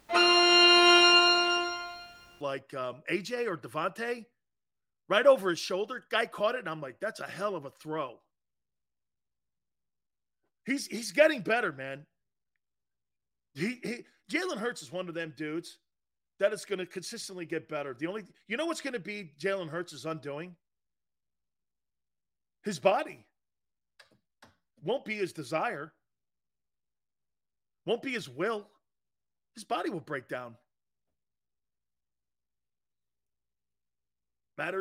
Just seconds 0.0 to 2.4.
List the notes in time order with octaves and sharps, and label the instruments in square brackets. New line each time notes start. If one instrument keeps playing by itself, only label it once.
[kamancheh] F4 F6